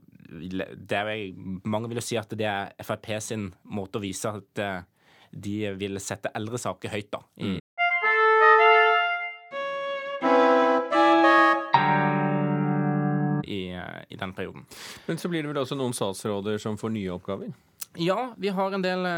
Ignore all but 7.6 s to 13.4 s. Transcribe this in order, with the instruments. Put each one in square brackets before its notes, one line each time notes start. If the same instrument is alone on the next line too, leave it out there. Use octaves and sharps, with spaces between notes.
[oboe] F5
C6
[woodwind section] A4
[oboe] D#5
F5
[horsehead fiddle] C#5
[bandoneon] C4 E4 [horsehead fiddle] C#4 B4
[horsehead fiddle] E4 G#5 [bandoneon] D5 E5
[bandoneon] C#5 D#5
[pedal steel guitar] D3 F#3 G3 G5 A#5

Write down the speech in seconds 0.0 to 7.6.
det er, Mange vil jo si at det er Frp sin måte å vise at de vil sette eldre saker høyt da, i, mm.